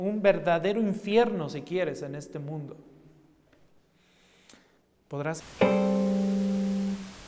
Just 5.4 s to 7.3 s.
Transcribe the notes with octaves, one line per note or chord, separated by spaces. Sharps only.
G3 C4 G#4 A4 C5 D5